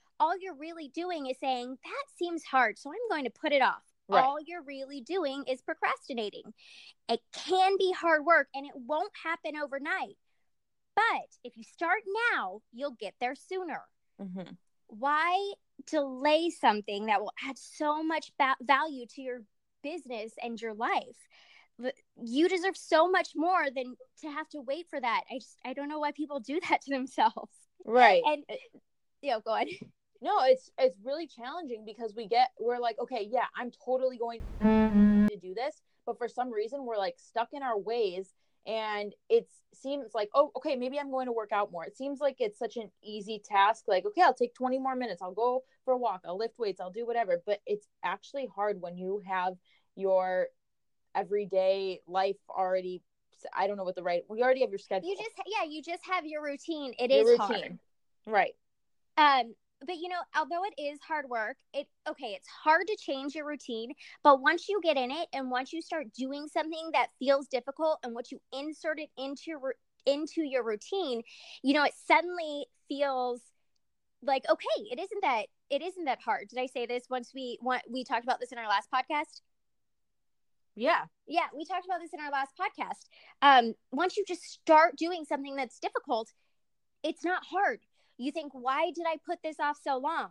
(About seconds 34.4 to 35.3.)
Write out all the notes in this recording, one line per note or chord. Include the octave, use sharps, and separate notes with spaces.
A3
G#3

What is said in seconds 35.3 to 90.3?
to do this but for some reason we're like stuck in our ways and it seems like oh okay maybe i'm going to work out more. It seems like it's such an easy task like okay i'll take 20 more minutes. I'll go for a walk. I'll lift weights. I'll do whatever. But it's actually hard when you have your everyday life already i don't know what the right we already have your schedule. you just yeah you just have your routine. It your is routine. hard right. Um but you know although it is hard work it okay it's hard to change your routine but once you get in it and once you start doing something that feels difficult and once you insert it into your into your routine you know it suddenly feels like okay it isn't that it isn't that hard. Did i say this once we want we talked about this in our last podcast? Yeah. Yeah we talked about this in our last podcast. Um once you just start doing something that's difficult it's not hard you think, why did I put this off so long?